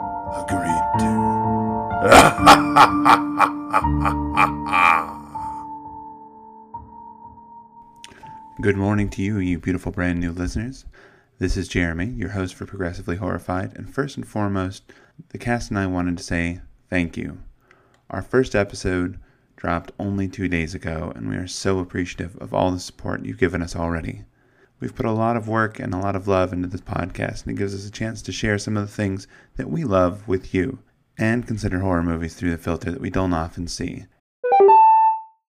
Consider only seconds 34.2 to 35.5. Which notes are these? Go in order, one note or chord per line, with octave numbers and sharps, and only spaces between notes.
B4
G5
G4
A5